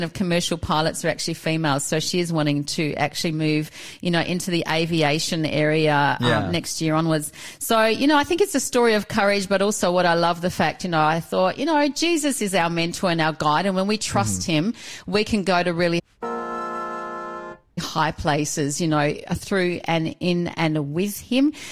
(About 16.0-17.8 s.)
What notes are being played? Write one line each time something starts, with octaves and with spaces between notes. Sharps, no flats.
F3 G#3 A#3 F4 A#4 F#5 E6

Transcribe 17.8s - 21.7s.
high places, you know, through and in and with him.